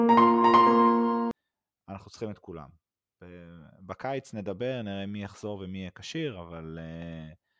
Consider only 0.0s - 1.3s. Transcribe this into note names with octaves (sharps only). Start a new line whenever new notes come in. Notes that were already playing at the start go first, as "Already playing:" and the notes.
Already playing: A#3
A#5
F4 C6
F4 A#5
C6
A#3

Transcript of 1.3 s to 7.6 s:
אנחנו צריכים את כולם. בקיץ נדבר, נראה מי יחזור ומי יהיה כשיר, אבל אה,